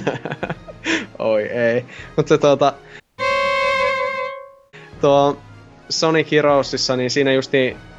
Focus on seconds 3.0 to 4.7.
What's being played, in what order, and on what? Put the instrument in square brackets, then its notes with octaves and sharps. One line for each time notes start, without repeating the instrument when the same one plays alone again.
[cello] C5 C#5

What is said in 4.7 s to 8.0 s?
tuo Sonic Heroesissa, niin siinä justi,